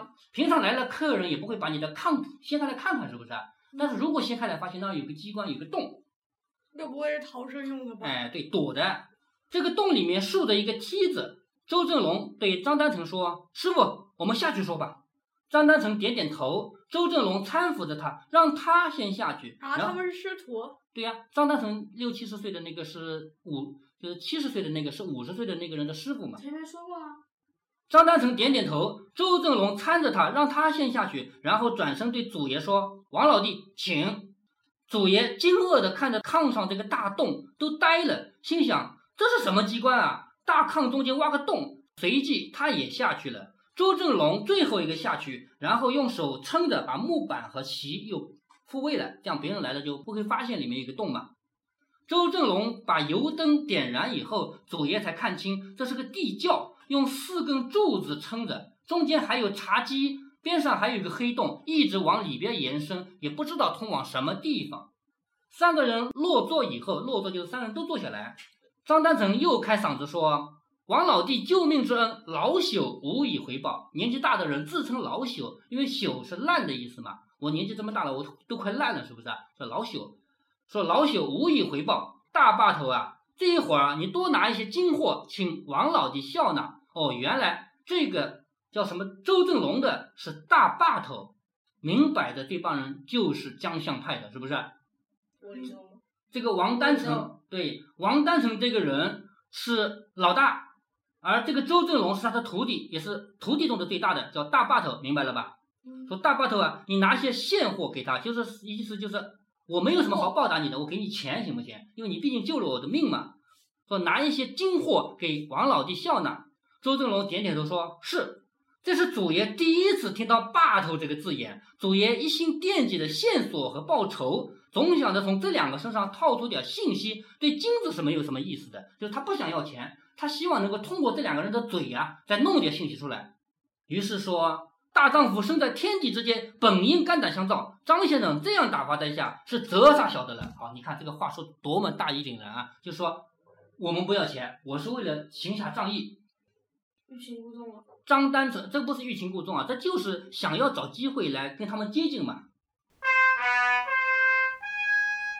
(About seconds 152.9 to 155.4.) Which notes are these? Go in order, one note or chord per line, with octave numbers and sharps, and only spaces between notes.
C5
B3
C5
G#5